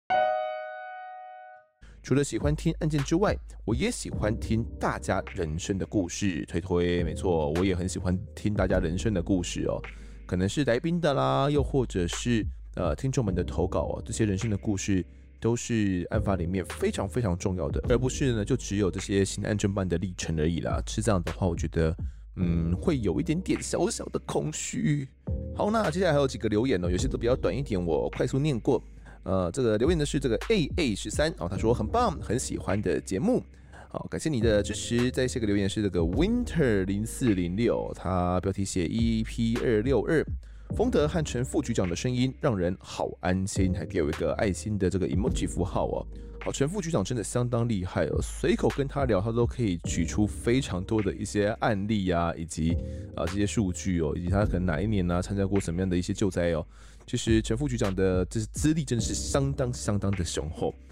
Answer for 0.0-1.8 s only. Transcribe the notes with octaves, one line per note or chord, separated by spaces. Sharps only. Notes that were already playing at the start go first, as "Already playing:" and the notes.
D#5 F#5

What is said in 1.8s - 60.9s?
除了喜欢听案件之外，我也喜欢听大家人生的故事。推推，没错，我也很喜欢听大家人生的故事哦。可能是来宾的啦，又或者是呃听众们的投稿哦，这些人生的故事都是案发里面非常非常重要的，而不是呢就只有这些新案侦办的历程而已啦。是这样的话，我觉得嗯会有一点点小小的空虚。好，那接下来还有几个留言哦，有些都比较短一点，我快速念过。呃，这个留言的是这个 A A 十三哦，他说很棒，很喜欢的节目。好，感谢你的支持。再下个留言是这个 Winter 零四零六，他标题写 EP 二六二，丰德和陈副局长的声音让人好安心，还给我一个爱心的这个 emoji 符号哦。好，陈副局长真的相当厉害哦，随口跟他聊，他都可以举出非常多的一些案例啊，以及啊这些数据哦，以及他可能哪一年呢、啊、参加过什么样的一些救灾哦。其实陈副局长的这资历真的是相当相当的雄厚。